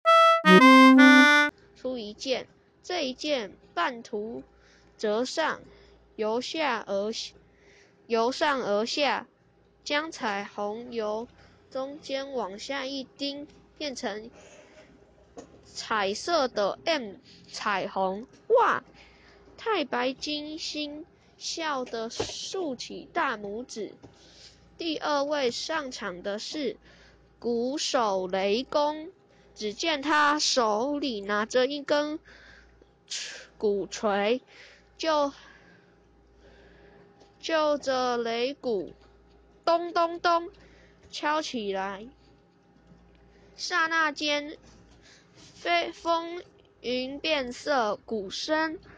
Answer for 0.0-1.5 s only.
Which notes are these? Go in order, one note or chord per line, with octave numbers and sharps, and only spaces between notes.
E5
F#3 D#4
C4 C5
D4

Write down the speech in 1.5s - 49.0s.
出一箭，这一箭半途折上，由下而由上而下，将彩虹由中间往下一钉，变成 彩色的 M 彩虹。哇！太白金星笑得竖起大拇指。第二位上场的是。鼓手雷公，只见他手里拿着一根鼓槌，就就着擂鼓，咚咚咚敲起来。刹那间，飞风云变色，鼓声